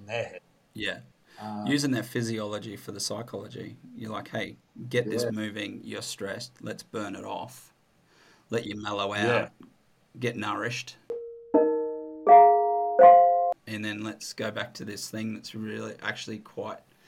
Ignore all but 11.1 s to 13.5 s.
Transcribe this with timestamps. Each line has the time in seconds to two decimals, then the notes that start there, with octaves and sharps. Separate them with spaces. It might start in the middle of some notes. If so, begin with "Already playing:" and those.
Already playing: A#4
11.54 D#4 A#4 D#5
12.27 G#4 F5 A#5
12.99 C5 F5 C6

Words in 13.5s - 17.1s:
And then let's go back to this thing that's really actually quite